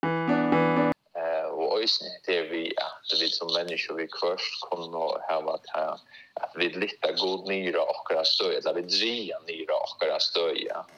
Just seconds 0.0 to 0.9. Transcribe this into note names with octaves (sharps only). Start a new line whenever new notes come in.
E3
B3 D4
E3
B3 D4